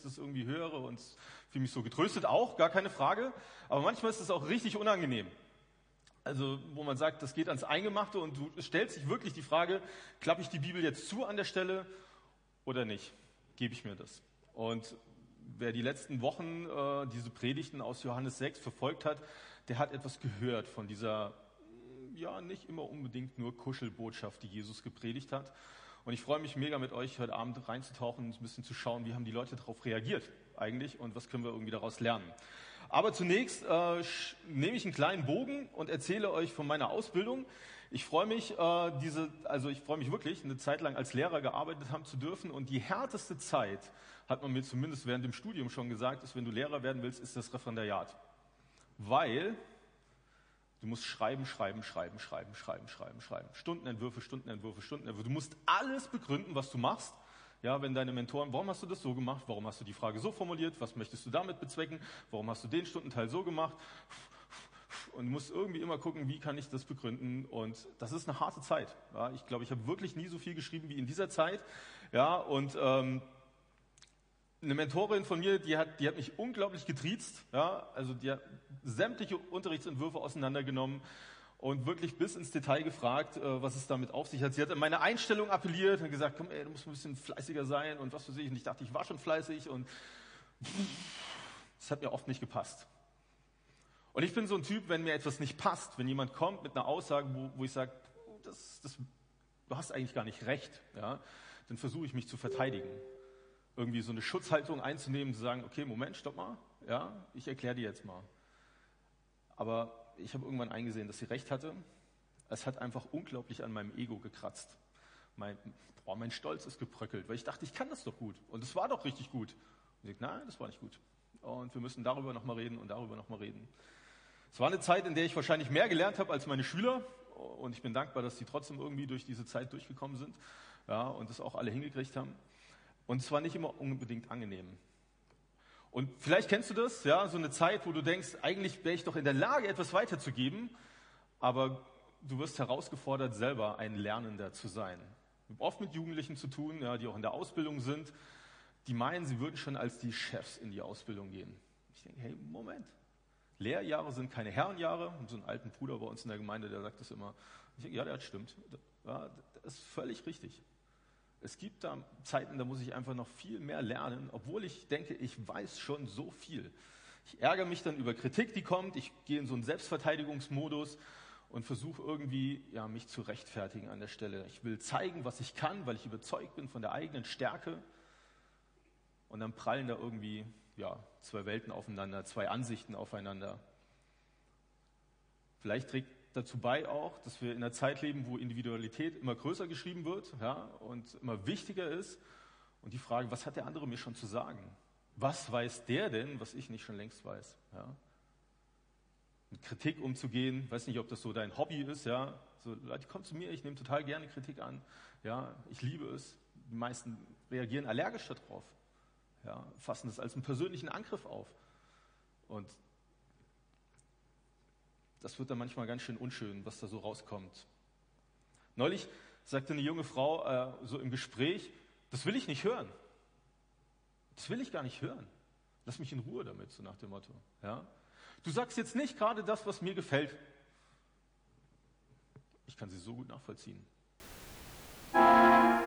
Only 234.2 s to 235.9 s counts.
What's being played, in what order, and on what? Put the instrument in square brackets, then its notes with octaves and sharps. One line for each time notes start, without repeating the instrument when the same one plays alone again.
[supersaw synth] A#3 F4 [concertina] C4 E4 G#5